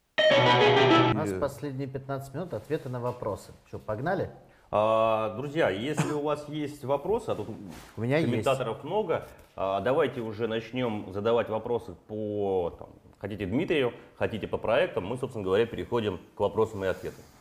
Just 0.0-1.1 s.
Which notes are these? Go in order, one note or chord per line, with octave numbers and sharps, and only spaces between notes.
D#5
B2 C#5
B4
G#4
G4
E4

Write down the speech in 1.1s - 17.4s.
У нас последние 15 минут ответы на вопросы. Что, погнали? А, друзья, если у вас есть вопросы, а тут У меня есть. комментаторов много, а, давайте уже начнем задавать вопросы по, там, хотите Дмитрию, хотите по проектам, мы, собственно говоря, переходим к вопросам и ответам.